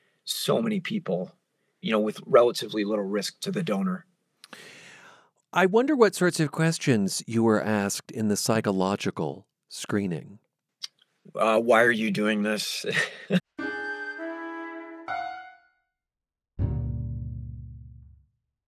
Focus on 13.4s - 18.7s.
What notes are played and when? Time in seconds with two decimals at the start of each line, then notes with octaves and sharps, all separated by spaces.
13.59 D4 G#4 G6
14.18 E4
15.08 F5 F#5 F#6
16.59 C#2 G2 A#2 D3